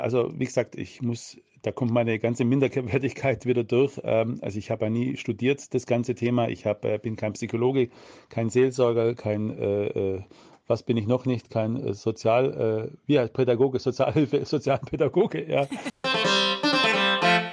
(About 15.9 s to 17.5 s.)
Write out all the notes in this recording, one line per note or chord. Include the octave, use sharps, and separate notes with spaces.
C4
A3
G3 C4
D4
C4
A3
G3 C4
F3 A3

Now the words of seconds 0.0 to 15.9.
Also wie gesagt, ich muss, da kommt meine ganze Minderwertigkeit wieder durch. Ähm, also ich habe ja nie studiert das ganze Thema. Ich hab, äh, bin kein Psychologe, kein Seelsorger, kein äh, äh, was bin ich noch nicht? Kein äh, Sozial, äh, wie heißt Pädagoge, Sozialhilfe, Sozialpädagoge, ja.